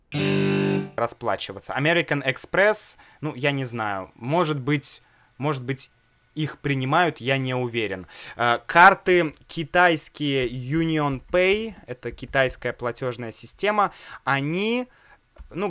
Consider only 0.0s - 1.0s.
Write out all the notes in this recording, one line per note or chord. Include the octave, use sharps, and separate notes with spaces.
D3 G3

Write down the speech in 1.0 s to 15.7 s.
расплачиваться. American Express, ну, я не знаю, может быть, может быть, их принимают, я не уверен. Карты китайские Union Pay, это китайская платежная система, они ну,